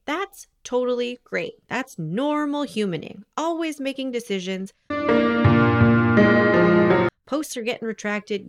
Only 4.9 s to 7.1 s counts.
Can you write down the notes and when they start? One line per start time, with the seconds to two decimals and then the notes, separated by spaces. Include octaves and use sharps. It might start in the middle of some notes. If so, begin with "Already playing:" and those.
Already playing: D4
5.09 A#3
5.45 A#2
5.81 A#2
6.17 G#3
6.54 F3
6.90 F#3